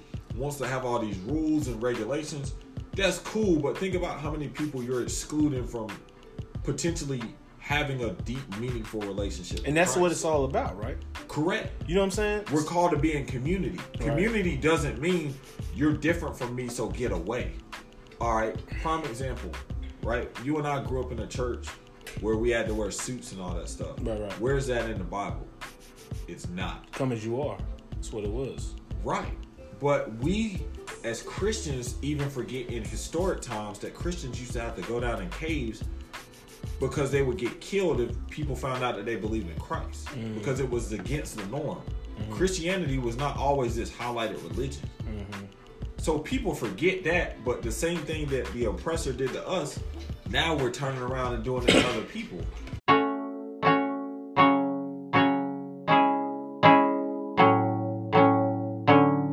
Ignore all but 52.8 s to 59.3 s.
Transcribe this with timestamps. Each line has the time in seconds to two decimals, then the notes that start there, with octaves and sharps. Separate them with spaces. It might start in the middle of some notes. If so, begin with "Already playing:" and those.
52.88 A3 C#4 F#4 C#5
53.63 A3 C#4 F#4 C#5
54.36 C#3 F#3 C#4 F#4 C#5
55.13 C#3 F#3 C#4 F#4 C#5
55.88 G#3 C#4 E4 G#4
56.63 G#3 C#4 E4 G#4
57.37 A2 F#3 C#4
58.13 A2 F#3 C#4
58.87 D3 F#3 C#4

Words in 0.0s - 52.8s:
wants to have all these rules and regulations, that's cool, but think about how many people you're excluding from potentially having a deep, meaningful relationship. And that's what it's all about, right? correct. You know what I'm saying? We're called to be in community. Community doesn't mean you're different from me, so get away. All right, prime example, right? You and I grew up in a church where we had to wear suits and all that stuff. Right, right. Where's that in the Bible? It's not. Come as you are. That's what it was. Right. But we, as Christians, even forget in historic times that Christians used to have to go down in caves because they would get killed if people found out that they believed in Christ mm. because it was against the norm. Mm-hmm. Christianity was not always this highlighted religion. Mm-hmm. So people forget that, but the same thing that the oppressor did to us, now we're turning around and doing it to other people.